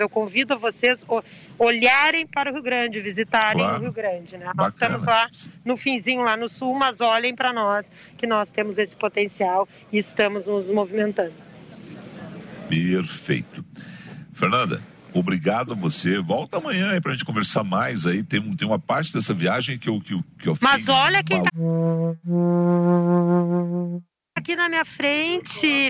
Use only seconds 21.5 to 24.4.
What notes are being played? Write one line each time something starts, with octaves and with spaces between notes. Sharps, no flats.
E3
F3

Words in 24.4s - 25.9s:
aqui na minha frente.